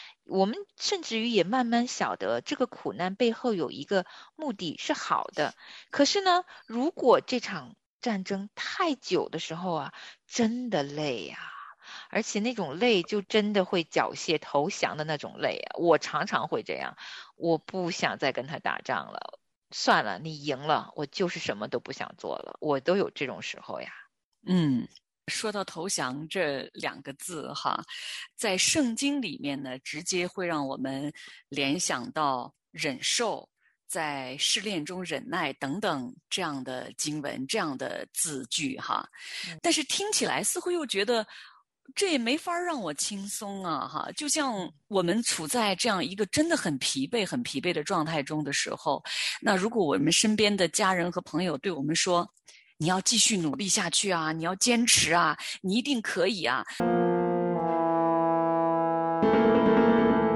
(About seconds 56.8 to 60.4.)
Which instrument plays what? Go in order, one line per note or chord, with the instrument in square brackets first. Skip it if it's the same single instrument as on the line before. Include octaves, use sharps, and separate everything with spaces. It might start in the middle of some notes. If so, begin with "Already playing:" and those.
Already playing: [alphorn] F3 [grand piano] A#3 B3
[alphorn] E3
[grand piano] A3
A#3
A3
A#3
A3
A#3
A3
A#3
A3